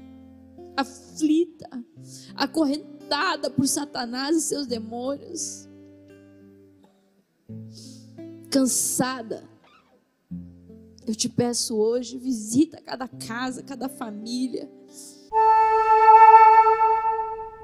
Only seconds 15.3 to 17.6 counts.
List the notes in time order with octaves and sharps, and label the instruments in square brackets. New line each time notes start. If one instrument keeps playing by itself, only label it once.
[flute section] A4 A5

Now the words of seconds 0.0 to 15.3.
aflita, acorrentada por Satanás e seus demônios, cansada. Eu te peço hoje, visita cada casa, cada família.